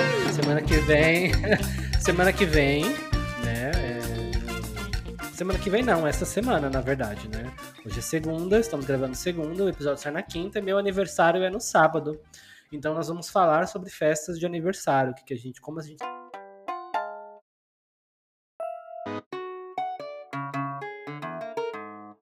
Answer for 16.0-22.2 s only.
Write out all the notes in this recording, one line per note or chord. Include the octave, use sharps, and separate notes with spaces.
B3 F4
G3
F4 F#5
G#3 F5 A5
E5 F5
G#2 B3 D#4
F#4
F#5
D5
C#3
C#3
G#4
D3
E2
A#3
A#4
G#2